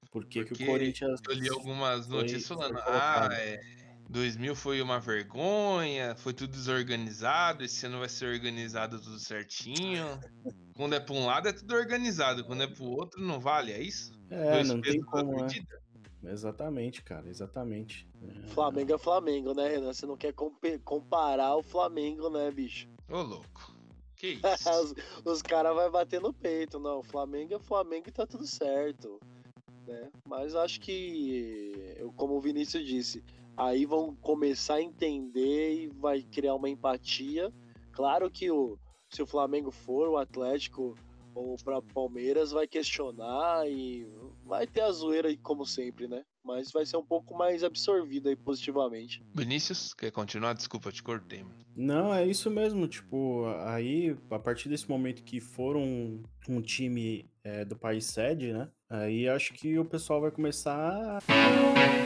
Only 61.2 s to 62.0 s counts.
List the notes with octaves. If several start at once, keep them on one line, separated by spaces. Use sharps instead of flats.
A2 C#4
B3
C#4
C#3 B3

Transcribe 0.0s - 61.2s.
Por que, que Porque o Corinthians. Eu li algumas notícias falando, ah, é, 2000 foi uma vergonha, foi tudo desorganizado, esse ano vai ser organizado tudo certinho. quando é pra um lado é tudo organizado, quando é pro outro não vale, é isso? É, Dois não tem como, né? Exatamente, cara, exatamente. É. Flamengo é Flamengo, né, Renan? Você não quer comparar o Flamengo, né, bicho? Ô, louco. Que isso? os os caras vão bater no peito. Não, Flamengo é Flamengo e tá tudo certo. Né? Mas acho que, como o Vinícius disse, aí vão começar a entender e vai criar uma empatia. Claro que o, se o Flamengo for, o Atlético ou para Palmeiras vai questionar e vai ter a zoeira aí, como sempre, né? Mas vai ser um pouco mais absorvido aí positivamente. Vinícius, quer continuar? Desculpa, eu te cortei. Mano. Não, é isso mesmo. Tipo, aí, a partir desse momento que for um, um time é, do país sede, né? Aí acho que o pessoal vai começar.